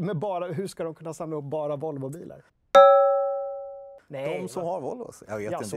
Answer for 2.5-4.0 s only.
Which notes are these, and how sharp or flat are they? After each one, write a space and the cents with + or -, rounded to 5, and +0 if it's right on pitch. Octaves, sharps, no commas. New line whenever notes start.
C#5 +0 G5 +0 E6 +0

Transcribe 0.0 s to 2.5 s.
Men bara, hur ska de kunna samla upp bara Volvo-bilar?